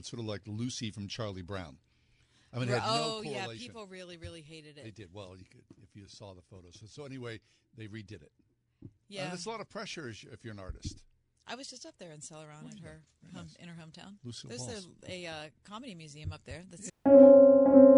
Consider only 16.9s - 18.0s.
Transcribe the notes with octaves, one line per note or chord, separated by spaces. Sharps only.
C#4
C4
C#4
C#4
C4